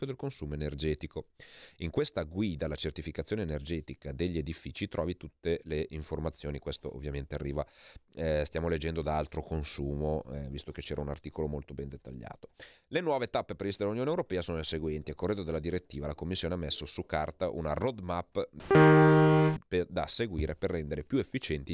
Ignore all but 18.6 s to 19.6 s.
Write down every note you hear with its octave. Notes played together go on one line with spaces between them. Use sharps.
D#3 G4